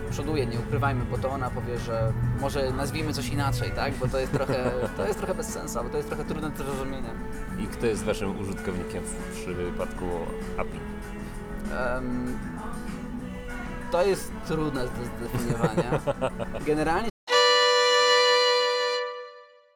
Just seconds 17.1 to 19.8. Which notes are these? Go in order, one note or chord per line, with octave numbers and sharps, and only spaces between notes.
B4 D5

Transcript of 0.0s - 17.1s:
przoduje, nie ukrywajmy, bo to ona powie, że może nazwijmy coś inaczej, tak? Bo to jest trochę, to jest trochę bez sensu, bo to jest trochę trudne do zrozumienia. I kto jest waszym użytkownikiem w przypadku API? Em, to jest trudne do zdefiniowania. Generalnie